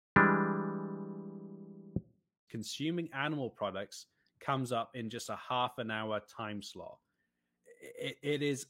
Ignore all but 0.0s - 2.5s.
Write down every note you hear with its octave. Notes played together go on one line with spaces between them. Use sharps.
E3 G3 G#3 D4